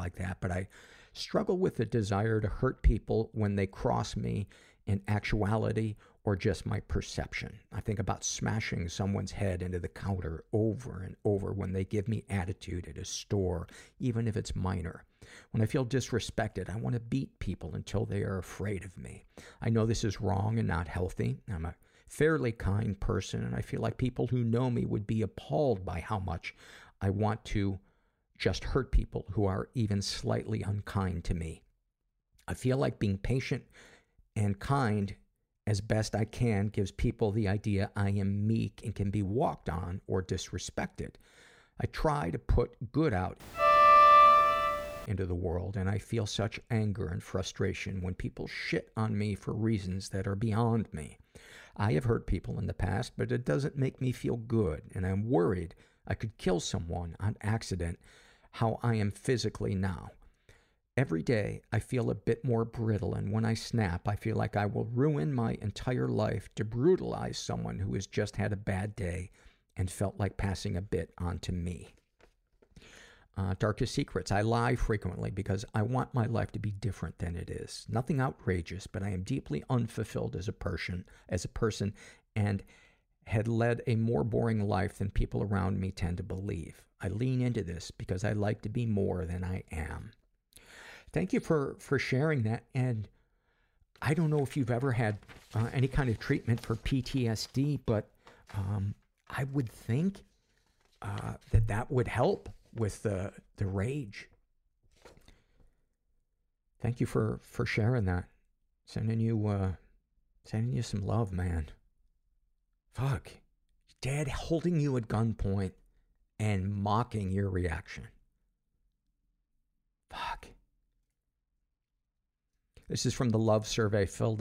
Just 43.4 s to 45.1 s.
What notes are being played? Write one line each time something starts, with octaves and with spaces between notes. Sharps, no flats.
D5 E5